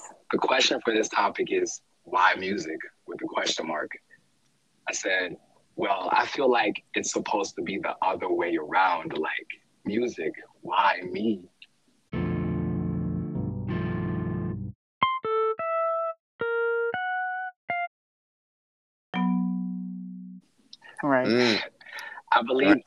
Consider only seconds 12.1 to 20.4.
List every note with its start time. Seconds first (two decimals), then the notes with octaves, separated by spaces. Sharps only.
12.13 B1 F2 D3 F3 A3
13.35 B1 G2
13.68 D#3 F3 A3
15.03 C6
15.25 A4
15.59 E5
16.41 A#4
16.94 F#5
17.70 F5
19.14 F#3 B3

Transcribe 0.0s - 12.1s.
the question for this topic is why music with a question mark. I said, well, I feel like it's supposed to be the other way around. Like music, why me?